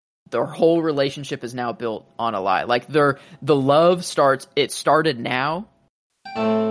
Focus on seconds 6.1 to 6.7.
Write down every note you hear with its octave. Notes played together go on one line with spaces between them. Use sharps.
G5
A2 A3 C4 E5 A5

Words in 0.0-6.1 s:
their whole relationship is now built on a lie. Like their the love starts it started now.